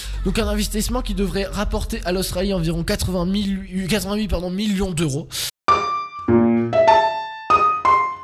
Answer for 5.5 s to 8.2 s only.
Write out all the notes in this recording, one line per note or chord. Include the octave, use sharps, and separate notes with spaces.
D6
A#2
E5
A5
D#6
C6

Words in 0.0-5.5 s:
Donc un investissement qui devrait rapporter à l'Australie environ 80 000 88 pardon, millions d'euros.